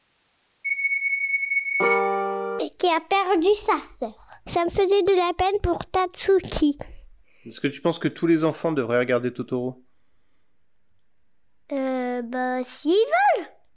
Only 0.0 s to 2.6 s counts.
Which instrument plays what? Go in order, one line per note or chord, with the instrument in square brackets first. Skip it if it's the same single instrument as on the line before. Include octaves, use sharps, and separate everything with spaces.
[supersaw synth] C#7
[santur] G3 A#4 D5